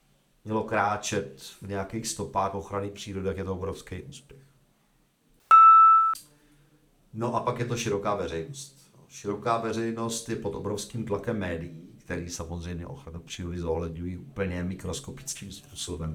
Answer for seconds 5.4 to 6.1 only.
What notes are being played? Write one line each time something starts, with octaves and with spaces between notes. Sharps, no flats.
E6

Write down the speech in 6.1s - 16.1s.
No a pak je to široká veřejnost. Široká veřejnost je pod obrovským tlakem médií, který samozřejmě ochranu přírody zohledňují úplně mikroskopickým způsobem,